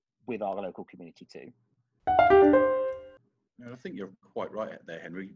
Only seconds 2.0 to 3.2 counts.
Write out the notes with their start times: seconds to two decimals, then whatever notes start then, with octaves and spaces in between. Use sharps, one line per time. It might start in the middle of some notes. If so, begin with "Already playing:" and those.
2.07 F#5
2.19 F5
2.30 G4
2.42 D4
2.53 C5